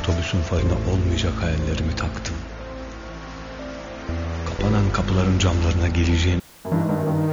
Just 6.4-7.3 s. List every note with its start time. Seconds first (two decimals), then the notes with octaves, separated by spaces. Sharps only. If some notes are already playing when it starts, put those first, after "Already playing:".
6.65 F#2
6.72 G2 E3
6.80 G#2
6.89 G2 D#3
6.98 F#2
7.06 G2